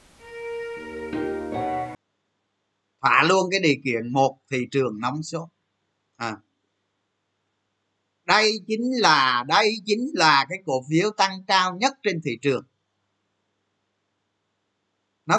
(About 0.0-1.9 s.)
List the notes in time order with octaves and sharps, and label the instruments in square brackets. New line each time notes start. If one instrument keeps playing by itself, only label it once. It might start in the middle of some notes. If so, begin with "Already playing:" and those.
[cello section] A#4
[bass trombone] D#2
[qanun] D#4 [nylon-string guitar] F4 G4
[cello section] B2 [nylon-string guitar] C#5 F#5